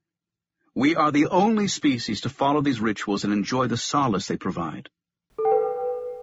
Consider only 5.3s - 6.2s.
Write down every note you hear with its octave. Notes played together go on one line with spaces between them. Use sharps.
A4
G5
B4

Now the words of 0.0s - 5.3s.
We are the only species to follow these rituals and enjoy the solace they provide.